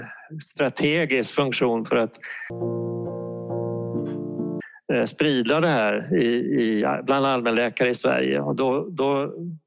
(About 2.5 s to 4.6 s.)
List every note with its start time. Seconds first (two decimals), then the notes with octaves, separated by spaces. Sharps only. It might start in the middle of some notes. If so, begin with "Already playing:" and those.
Already playing: A#2 F3 A#3 F4 C5
2.61 A#2 F3 A#3 F4 C5
3.05 A#2 F3 A#3 F4 C5
3.49 A#2 F3 A#3 F4 C5
3.94 D3 F3 A3
4.39 D3 F3 A3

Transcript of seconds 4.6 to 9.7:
eh, sprida det här i, i, bland allmänläkare i Sverige. Och då, då